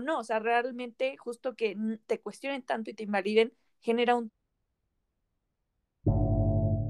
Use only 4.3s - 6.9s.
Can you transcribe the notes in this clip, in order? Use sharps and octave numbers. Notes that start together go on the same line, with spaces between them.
G1 A2 D3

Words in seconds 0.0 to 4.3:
no, o sea, realmente justo que te cuestionen tanto y te invaliden genera un